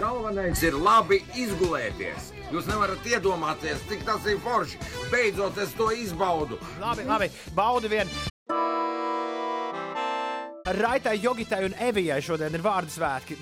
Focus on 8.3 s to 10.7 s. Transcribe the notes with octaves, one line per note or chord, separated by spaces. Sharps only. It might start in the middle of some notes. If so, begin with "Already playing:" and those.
A#3 E4 F#4 B4 D5 E5
E3 G3 C4
A#3 C4 A5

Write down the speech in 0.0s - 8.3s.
Galvenais ir labi izgulēties. Jūs nevarat iedomāties, cik tas ir forši. Beidzot, es to izbaudu. Labi, labi. baudi vien.